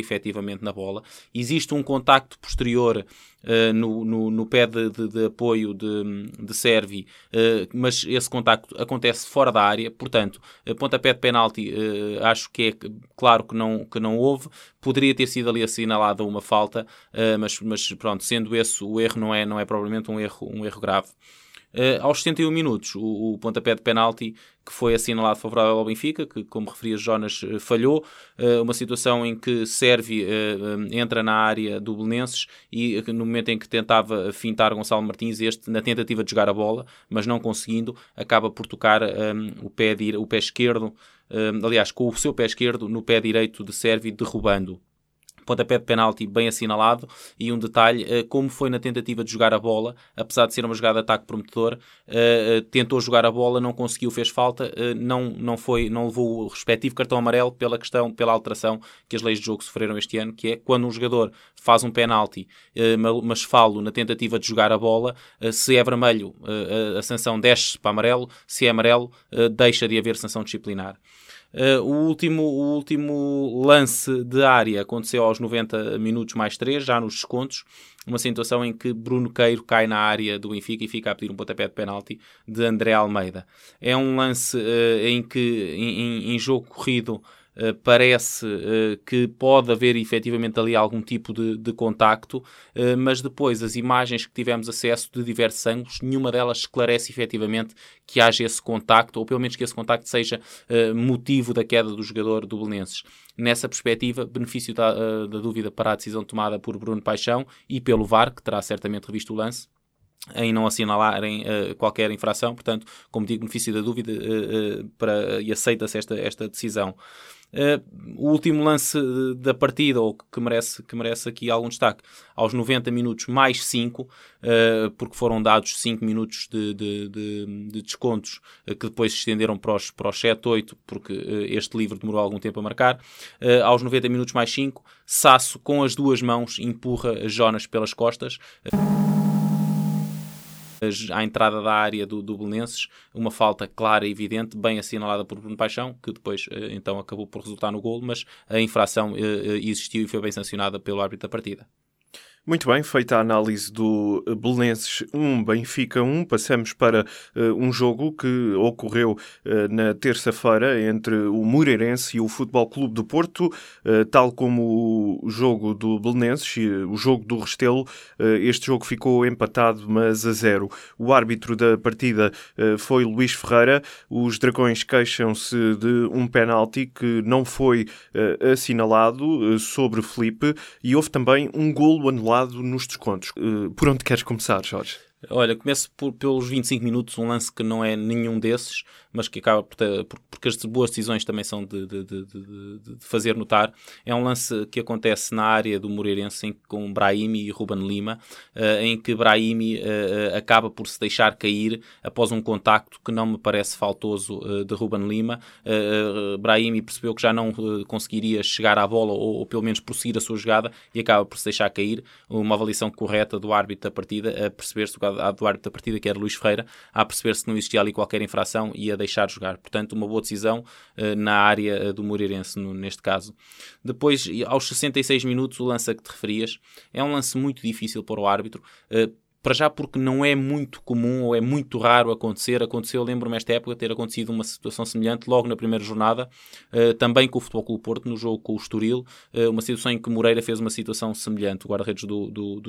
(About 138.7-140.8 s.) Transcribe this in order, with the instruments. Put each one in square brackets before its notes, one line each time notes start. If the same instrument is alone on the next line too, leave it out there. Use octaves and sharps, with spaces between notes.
[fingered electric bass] D#3 G3 G#3